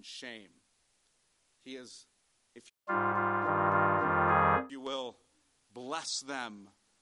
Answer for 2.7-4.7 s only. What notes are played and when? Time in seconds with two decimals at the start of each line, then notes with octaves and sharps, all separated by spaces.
2.88 G#2 G3 F4
3.16 F4
3.44 G2 D#3 G3
3.72 F4
4.00 F2 D#3 G3
4.29 G#4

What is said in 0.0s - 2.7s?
shame. He is, if